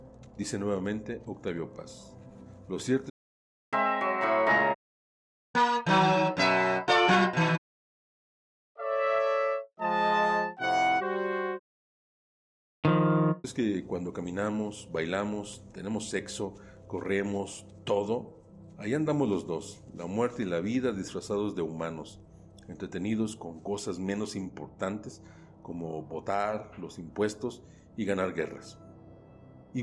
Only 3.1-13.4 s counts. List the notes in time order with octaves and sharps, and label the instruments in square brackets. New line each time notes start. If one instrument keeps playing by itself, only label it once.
[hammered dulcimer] G#3 C4 A#4 E5
F#3
A2 A3 B5 C#6
A#2 C#3 G#3 A#5
[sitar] A#3
D#3 F#3
F#2 B2 E5
F4 A4 D5
B2 F#3 F4
B2 D#3
[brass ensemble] A4 C#5 D5 E5
F3 G#3 D#5 A5
F2 A2 C3 E4 F#5
G3 F#4 C5
[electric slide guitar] D#3 F3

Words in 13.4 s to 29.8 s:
es que cuando caminamos, bailamos, tenemos sexo, corremos, todo, ahí andamos los dos, la muerte y la vida disfrazados de humanos, entretenidos con cosas menos importantes como votar, los impuestos y ganar guerras. Y